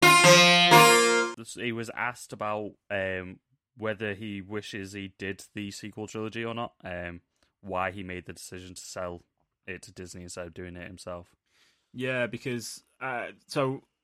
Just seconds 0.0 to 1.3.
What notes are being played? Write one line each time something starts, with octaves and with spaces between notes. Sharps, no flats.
F4
F3
A#3 F4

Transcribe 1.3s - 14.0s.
he was asked about um whether he wishes he did the sequel trilogy or not. Um, why he made the decision to sell it to Disney instead of doing it himself. Yeah, because uh, so